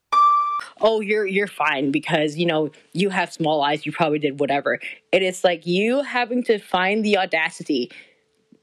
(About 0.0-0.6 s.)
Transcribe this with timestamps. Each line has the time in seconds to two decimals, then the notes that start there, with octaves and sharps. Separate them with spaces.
0.12 D6